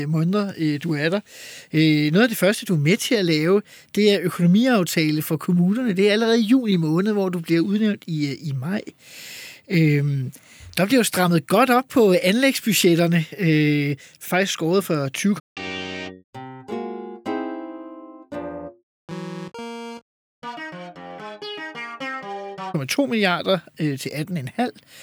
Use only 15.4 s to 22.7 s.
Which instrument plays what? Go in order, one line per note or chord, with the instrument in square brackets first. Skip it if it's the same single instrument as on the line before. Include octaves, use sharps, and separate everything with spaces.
[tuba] F#2 [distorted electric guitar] D#4 G4
[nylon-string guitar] C3
G#3 A#3 F4 F#4
C4 D#4 E4 G#4
E2 F3 D4
[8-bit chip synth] E3 F#3
A#3 A#4
[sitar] A#3
D#4
F3
F2
G#3
G#4
D#4
A#3
C4
G3
F#3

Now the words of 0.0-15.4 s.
uh, måneder, uh, du er der. Noget af det første, du er med til at lave, det er økonomiaftale for kommunerne. Det er allerede i juni måned, hvor du bliver udnævnt i, i maj. Uh, der bliver jo strammet godt op på anlægsbudgetterne. Øh, faktisk skåret fra